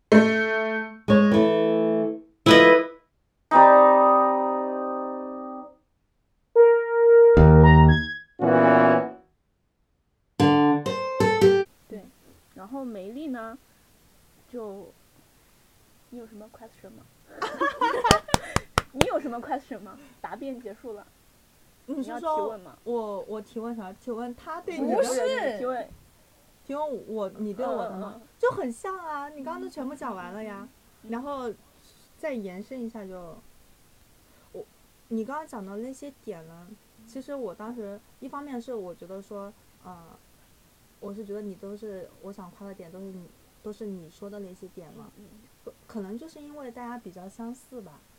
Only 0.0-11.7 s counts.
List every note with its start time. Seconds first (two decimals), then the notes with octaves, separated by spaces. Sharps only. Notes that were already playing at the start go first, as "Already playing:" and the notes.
0.12 A3
1.08 G#3 C#5
1.31 E3 A3
2.46 F3 A3 E4 B4 D#5
3.51 G3 C4 D#4
6.56 A#4
7.37 D#2
7.63 A#5
7.88 G#6
8.41 A#2 E3 B3 C#4 F#4
10.40 D3
10.86 C5
11.20 A4
11.41 G4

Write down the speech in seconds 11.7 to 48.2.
对。然后梅丽呢，就 你有什么 question 吗？你有什么 question 吗？答辩结束了，你是说？我我提问啥？提问他对你不的提问，提问我你对我的吗？就很像啊，你刚刚都全部讲完了呀，嗯然后再延伸一下就，我你刚刚讲的那些点呢，其实我当时一方面是我觉得说，呃，我是觉得你都是我想夸的点都是你都是你说的那些点嘛，嗯可能就是因为大家比较相似吧，